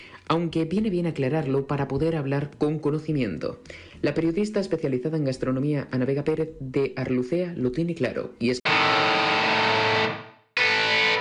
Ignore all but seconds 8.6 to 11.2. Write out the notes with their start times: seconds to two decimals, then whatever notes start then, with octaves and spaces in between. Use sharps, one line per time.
8.66 A2 D#3
10.57 A4 B4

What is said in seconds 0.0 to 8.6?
aunque viene bien aclararlo para poder hablar con conocimiento. La periodista especializada en gastronomía Ana Vega Pérez de Arlucea lo tiene claro y es